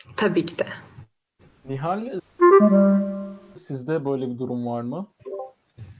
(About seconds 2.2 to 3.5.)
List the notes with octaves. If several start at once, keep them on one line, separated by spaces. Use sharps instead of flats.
F4
G4
G#3
G3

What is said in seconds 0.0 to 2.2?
Tabii ki de. Nihal